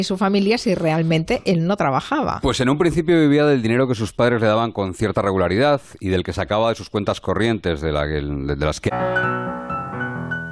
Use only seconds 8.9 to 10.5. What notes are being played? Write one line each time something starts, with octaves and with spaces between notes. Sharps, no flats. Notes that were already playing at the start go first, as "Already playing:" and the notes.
Already playing: B1 F#5
F#3
F#6
B2 E6
B1
F#1 E6
B2
F#6
E2
F#6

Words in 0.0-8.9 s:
su familia si realmente él no trabajaba? Pues en un principio vivía del dinero que sus padres le daban con cierta regularidad y del que sacaba de sus cuentas corrientes de, la que él, de las que